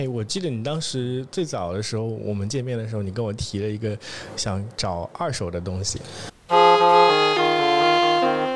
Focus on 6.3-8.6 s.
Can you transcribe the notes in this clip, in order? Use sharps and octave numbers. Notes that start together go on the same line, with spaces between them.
F3 G#4
F3
G#4
D#3
D#3 F4
D3
D#3
D#3
D#3 C4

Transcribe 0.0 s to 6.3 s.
哎，我记得你当时最早的时候，我们见面的时候，你跟我提了一个想找二手的东西。